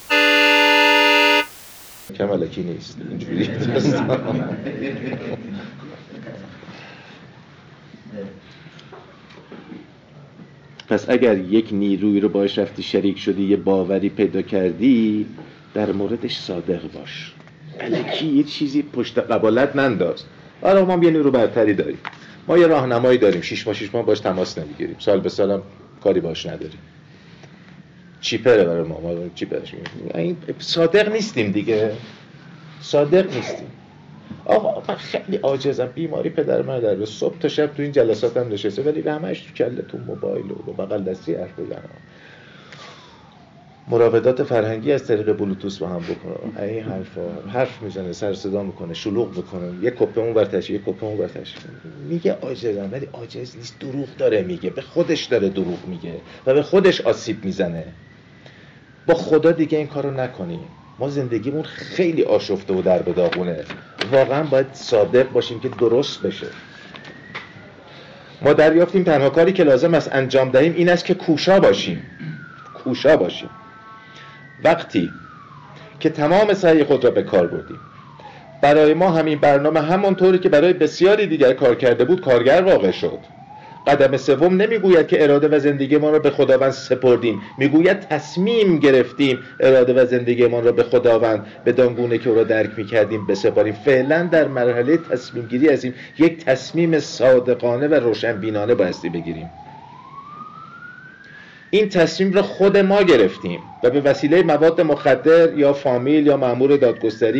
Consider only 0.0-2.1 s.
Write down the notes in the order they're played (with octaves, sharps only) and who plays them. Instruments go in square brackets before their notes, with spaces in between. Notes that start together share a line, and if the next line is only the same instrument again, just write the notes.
[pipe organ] D4 G#4 B4 D5 A5 A#5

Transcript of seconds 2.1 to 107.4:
کمالکی نیست. اینجوری. پس اگر یک نیروی رو باش رفتی شریک شدی یه باوری پیدا کردی در موردش صادق باش. الکی یه چیزی پشت قبالت ننداز. آره ما یه نیرو برتری داریم. ما یه راهنمایی داریم. شش ماه شش ماه باش تماس نمی‌گیریم. سال به سالم کاری باش نداریم. چیپره برای ما ما چیپرش این صادق نیستیم دیگه. صادق نیستیم. آقا من خیلی عاجزم. بیماری پدر من در صبح تا شب تو این جلسات هم نشسته ولی همش تو کله تو موبایل و بغل دستی حرف بزنم. مراودات فرهنگی از طریق بلوتوس با هم بکنه این حرفا حرف می‌زنه سر صدا می‌کنه شلوغ بکنه. یه کپه اون برتش یه کپه اون برتش میگه عاجزم ولی عاجز نیست دروغ داره میگه. به خودش داره دروغ میگه و به خودش آسیب می‌زنه. با خدا دیگه این کارو نکنیم. ما زندگیمون خیلی آشفته و در بداغونه واقعا باید صادق باشیم که درست بشه. ما دریافتیم تنها کاری که لازم است انجام دهیم این است که کوشا باشیم. کوشا باشیم. وقتی که تمام سعی خود را به کار بردیم. برای ما همین برنامه همانطوری که برای بسیاری دیگر کار کرده بود کارگر واقع شد. قدم سوم نمی‌گوید که اراده و زندگی ما را به خداوند سپردیم. می‌گوید تصمیم گرفتیم اراده و زندگی ما را به خداوند به دانگونه که او را درک می‌کردیم بسپاریم. فعلا در مرحله تصمیم گیری از یک تصمیم صادقانه و روشنبینانه بایستی بگیریم. این تصمیم را خود ما گرفتیم و به وسیله مواد مخدر یا فامیل یا مأمور دادگستری